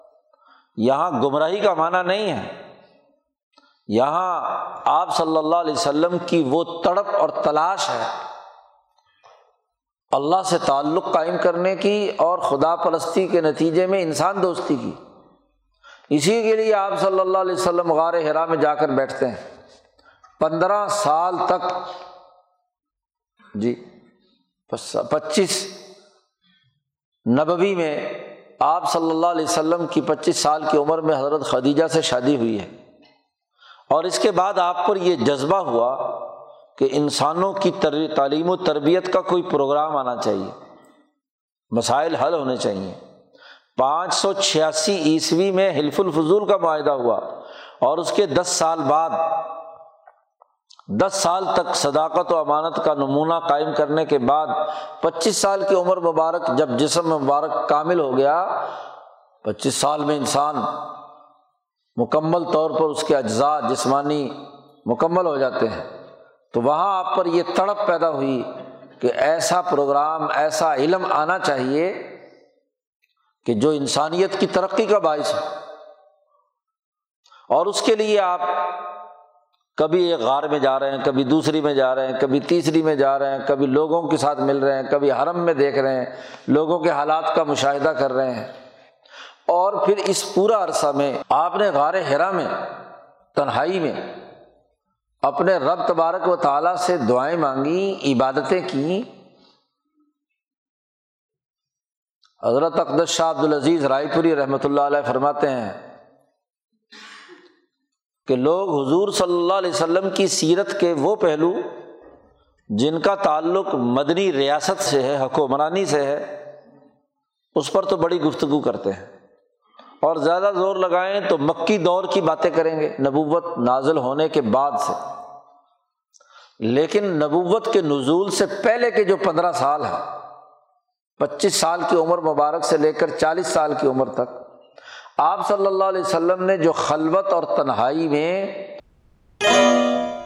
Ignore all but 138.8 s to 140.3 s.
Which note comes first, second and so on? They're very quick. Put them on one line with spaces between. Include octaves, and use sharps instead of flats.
G#4 D#5 F4 B3 D5